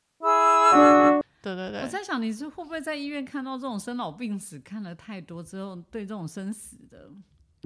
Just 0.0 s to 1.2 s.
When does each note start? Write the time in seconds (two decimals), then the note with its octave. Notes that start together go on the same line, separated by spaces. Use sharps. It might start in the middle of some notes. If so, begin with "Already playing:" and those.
0.23 E4 G#4 E6
0.72 D4 F#4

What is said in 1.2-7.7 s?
对对对，我在想你是会不会在医院看到这种生老病死看了太多之后，对这种生死的